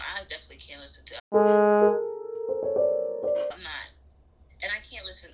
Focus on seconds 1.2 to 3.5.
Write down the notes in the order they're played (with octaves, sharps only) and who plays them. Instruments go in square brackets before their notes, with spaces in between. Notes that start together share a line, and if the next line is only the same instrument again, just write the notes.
[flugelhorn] G#3 [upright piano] A4
[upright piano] G#4 A#4
C5
C#5
C5 D5
C5 D5